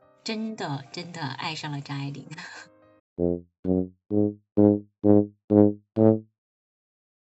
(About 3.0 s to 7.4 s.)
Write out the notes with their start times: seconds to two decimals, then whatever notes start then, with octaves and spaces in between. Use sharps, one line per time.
3.18 F2
3.65 F#2
4.11 G#2
4.58 G#2
5.04 G#2
5.51 G#2
5.97 A2